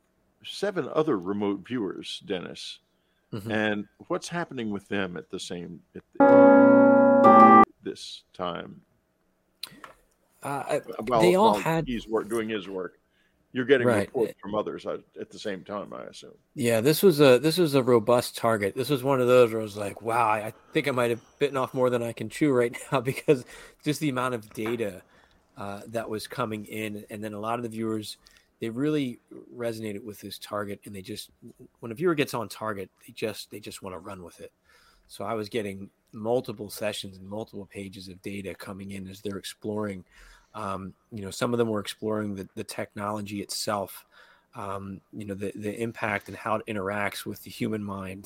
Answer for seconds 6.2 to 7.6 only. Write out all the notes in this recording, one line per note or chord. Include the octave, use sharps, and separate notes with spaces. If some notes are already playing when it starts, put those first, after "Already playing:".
Already playing: F#3 B3 C#4
B2 A3
A2 F#3 A3 G4
G4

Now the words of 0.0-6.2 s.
seven other remote viewers, Dennis. Mm-hmm. And what's happening with them at the same at